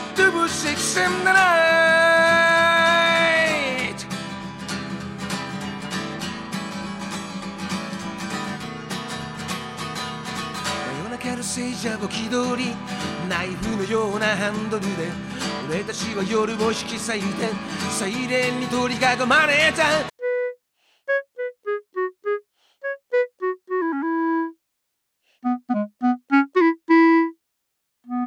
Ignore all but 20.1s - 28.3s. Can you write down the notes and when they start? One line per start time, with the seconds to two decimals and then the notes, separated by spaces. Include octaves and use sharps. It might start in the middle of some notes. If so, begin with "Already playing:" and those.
20.22 B4
21.09 C#5
21.38 B4
21.67 G#4
21.96 F#4
22.26 G#4
22.84 C#5
23.13 B4
23.42 F#4
23.70 F#4
23.82 E4
23.92 C#4
24.02 E4
25.44 B3
25.70 B3
25.74 G#3
26.02 B3
26.32 C#4
26.56 F#4
26.61 E4
26.90 E4
28.06 B3